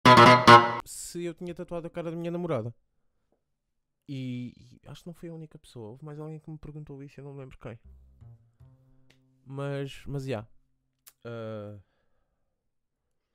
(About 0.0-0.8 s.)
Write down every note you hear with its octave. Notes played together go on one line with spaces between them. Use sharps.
B2
A#2
B2
A#2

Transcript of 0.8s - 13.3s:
se eu tinha tatuado a cara da minha namorada. E, e, acho que não foi a única pessoa. Houve mais alguém que me perguntou isso, eu não lembro quem. Mas, mas já. Yeah. Uh...